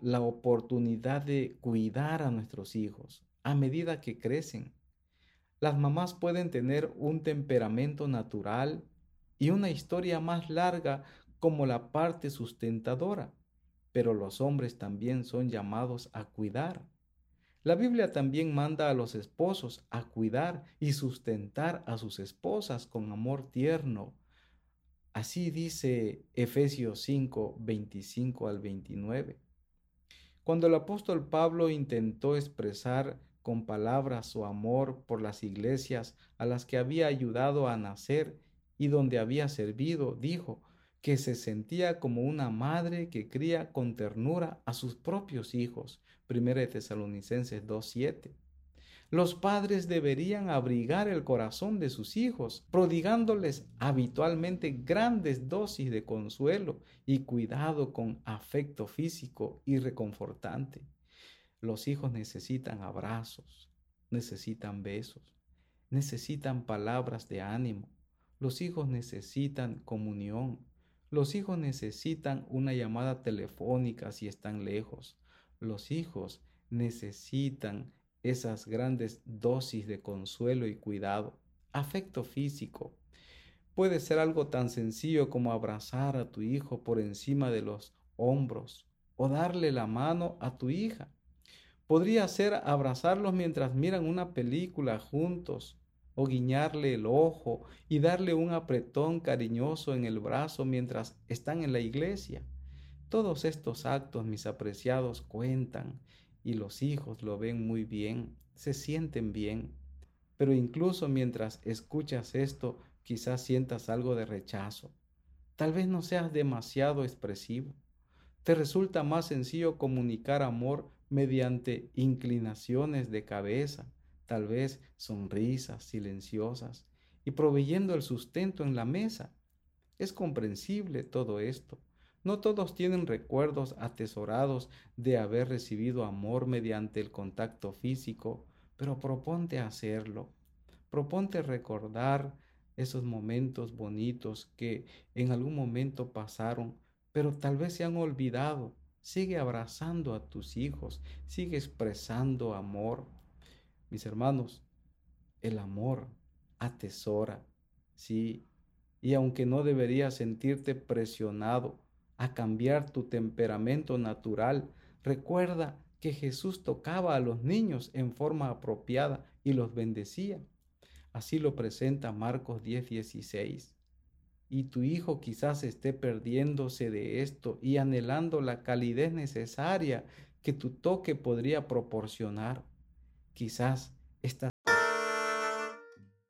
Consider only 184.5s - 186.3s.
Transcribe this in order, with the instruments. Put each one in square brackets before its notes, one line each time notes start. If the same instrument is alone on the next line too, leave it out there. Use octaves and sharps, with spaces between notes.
[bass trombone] A3 [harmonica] D4 [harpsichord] A#4 [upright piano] A6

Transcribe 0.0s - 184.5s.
la oportunidad de cuidar a nuestros hijos a medida que crecen. Las mamás pueden tener un temperamento natural y una historia más larga como la parte sustentadora pero los hombres también son llamados a cuidar. La Biblia también manda a los esposos a cuidar y sustentar a sus esposas con amor tierno. Así dice Efesios 5, 25 al 29. Cuando el apóstol Pablo intentó expresar con palabras su amor por las iglesias a las que había ayudado a nacer y donde había servido, dijo, que se sentía como una madre que cría con ternura a sus propios hijos. 1 Tesalonicenses 2.7. Los padres deberían abrigar el corazón de sus hijos, prodigándoles habitualmente grandes dosis de consuelo y cuidado con afecto físico y reconfortante. Los hijos necesitan abrazos, necesitan besos, necesitan palabras de ánimo. Los hijos necesitan comunión, los hijos necesitan una llamada telefónica si están lejos. Los hijos necesitan esas grandes dosis de consuelo y cuidado. Afecto físico. Puede ser algo tan sencillo como abrazar a tu hijo por encima de los hombros o darle la mano a tu hija. Podría ser abrazarlos mientras miran una película juntos o guiñarle el ojo y darle un apretón cariñoso en el brazo mientras están en la iglesia. Todos estos actos, mis apreciados, cuentan y los hijos lo ven muy bien, se sienten bien. Pero incluso mientras escuchas esto, quizás sientas algo de rechazo. Tal vez no seas demasiado expresivo. Te resulta más sencillo comunicar amor mediante inclinaciones de cabeza, tal vez sonrisas silenciosas y proveyendo el sustento en la mesa. Es comprensible todo esto. No todos tienen recuerdos atesorados de haber recibido amor mediante el contacto físico, pero proponte hacerlo. Proponte recordar esos momentos bonitos que en algún momento pasaron, pero tal vez se han olvidado. Sigue abrazando a tus hijos, sigue expresando amor, mis hermanos, el amor atesora, sí, y aunque no deberías sentirte presionado a cambiar tu temperamento natural, recuerda que Jesús tocaba a los niños en forma apropiada y los bendecía. Así lo presenta Marcos 10:16. Y tu hijo quizás esté perdiéndose de esto y anhelando la calidez necesaria que tu toque podría proporcionar. Quizás esta